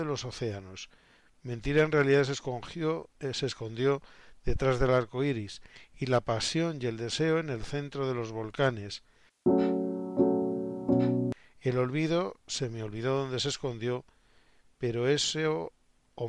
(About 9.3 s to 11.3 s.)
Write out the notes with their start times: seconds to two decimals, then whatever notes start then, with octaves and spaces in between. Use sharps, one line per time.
9.46 F#3 A3 C#4
10.17 F#3 A3 C#4
10.88 B2 F#3 C#4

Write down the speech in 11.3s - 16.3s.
el olvido se me olvidó donde se escondió, pero eso o